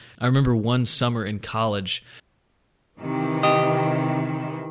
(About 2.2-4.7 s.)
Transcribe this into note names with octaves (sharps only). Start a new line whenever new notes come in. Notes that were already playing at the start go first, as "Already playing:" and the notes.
C3 D#3 E3
G4 D#5